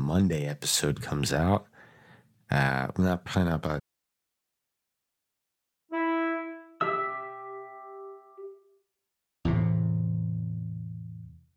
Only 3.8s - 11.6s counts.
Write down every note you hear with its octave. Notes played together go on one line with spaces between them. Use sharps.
E4
G4 E5 E6
E2 A2 C3